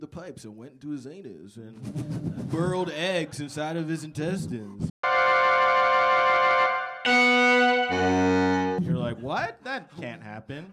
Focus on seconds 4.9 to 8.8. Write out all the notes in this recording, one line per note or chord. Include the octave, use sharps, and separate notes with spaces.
C5 D5 F5 F#5
B3 F#5
F#2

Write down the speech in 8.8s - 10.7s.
You're like, what? That can't happen.